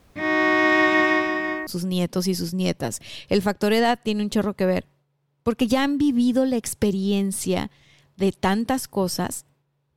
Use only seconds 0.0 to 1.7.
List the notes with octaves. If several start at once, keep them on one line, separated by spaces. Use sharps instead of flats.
D#4 F#4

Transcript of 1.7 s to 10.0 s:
sus nietos y sus nietas. El factor edad tiene un chorro que ver, porque ya han vivido la experiencia de tantas cosas